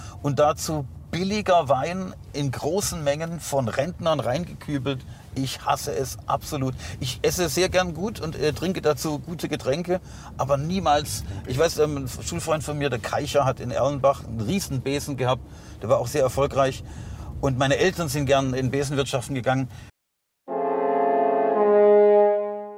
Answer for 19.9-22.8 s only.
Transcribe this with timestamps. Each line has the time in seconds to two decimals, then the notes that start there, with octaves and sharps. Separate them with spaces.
20.50 F3 A3 C4 C#4 F4 G#4
21.55 G#3